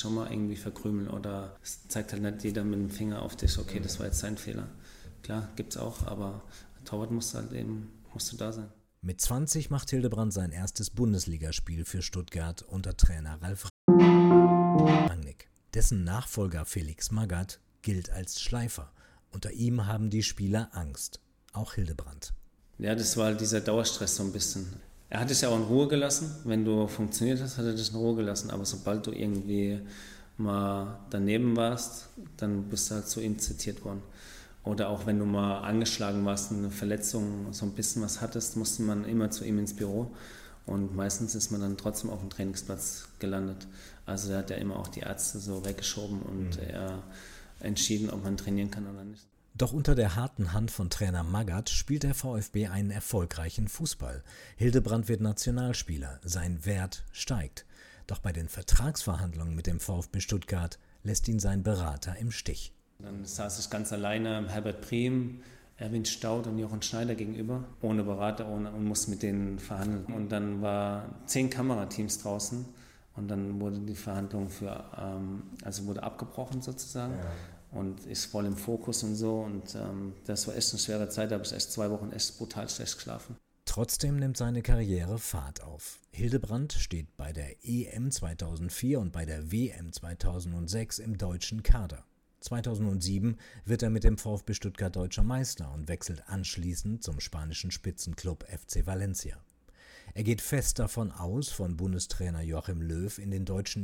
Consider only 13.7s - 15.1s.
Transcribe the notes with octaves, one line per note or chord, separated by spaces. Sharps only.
F3
F4
D#3